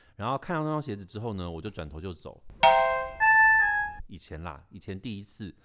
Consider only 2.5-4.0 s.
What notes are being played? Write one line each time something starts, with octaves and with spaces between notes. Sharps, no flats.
C5 E5 G5 A#5
A5
G#5